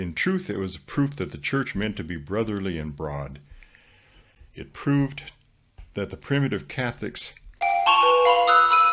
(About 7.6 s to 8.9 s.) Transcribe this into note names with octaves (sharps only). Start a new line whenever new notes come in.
F5 G5
A5 C6 C#6 E7 F7
B4 G#5
F5 B5 C6 F7
D#6 E6 F#6
B5 E6 D#7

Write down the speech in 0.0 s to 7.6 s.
in truth it was proof that the church meant to be brotherly and broad. It proved that the primitive Catholics